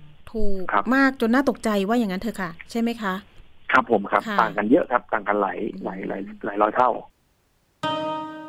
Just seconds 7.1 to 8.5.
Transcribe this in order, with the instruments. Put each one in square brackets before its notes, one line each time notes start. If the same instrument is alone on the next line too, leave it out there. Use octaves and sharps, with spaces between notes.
[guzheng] D#4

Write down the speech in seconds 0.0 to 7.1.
ถูกครับมากจนน่าตกใจว่าอย่างนั้นเถอะค่ะ ใช่ไหมคะครับผมครับค่ะต่างกันเยอะครับ ต่างกันหลายหลายหลายหลายร้อยเท่า